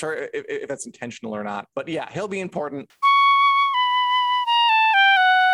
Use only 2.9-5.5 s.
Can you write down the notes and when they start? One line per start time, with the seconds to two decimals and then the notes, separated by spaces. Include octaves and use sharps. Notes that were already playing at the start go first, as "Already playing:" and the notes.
3.03 C#6
3.74 B5
4.46 A#5
4.69 A5
4.94 G5
5.17 F#5